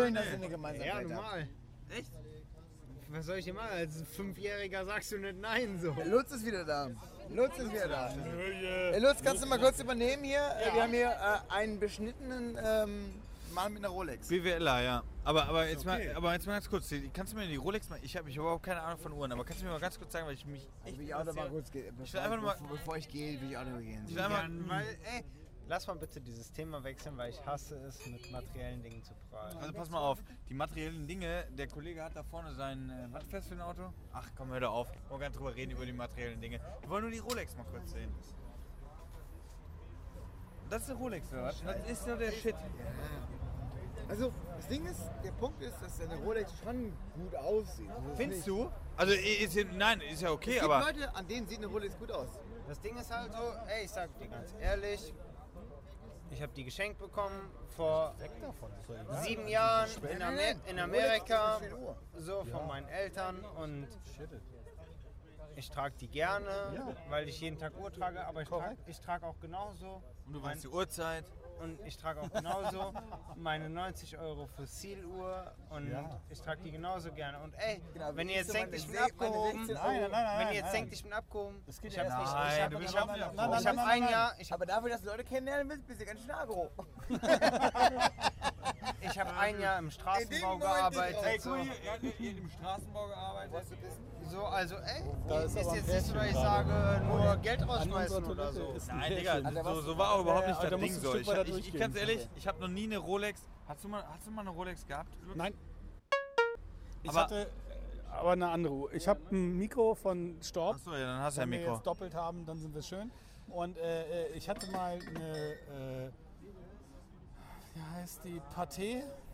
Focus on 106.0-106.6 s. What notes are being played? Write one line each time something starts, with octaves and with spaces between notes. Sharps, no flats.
C#5
A#4